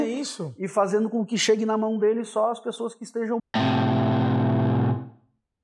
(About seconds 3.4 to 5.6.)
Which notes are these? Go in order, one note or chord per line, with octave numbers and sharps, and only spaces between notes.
A2 C3